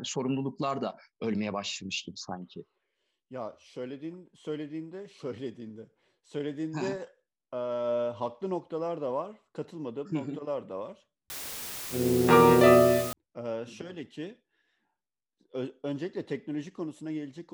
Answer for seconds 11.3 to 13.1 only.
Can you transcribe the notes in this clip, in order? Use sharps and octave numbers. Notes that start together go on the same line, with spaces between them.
F2 B2
E2 A#4 D6
D5 E5 D#6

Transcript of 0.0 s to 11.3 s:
sorumluluklar da ölmeye başlamış gibi sanki. Ya söylediğin, söylediğinde, söylediğinde, söylediğinde e, haklı noktalar da var, katılmadığım noktalar da var.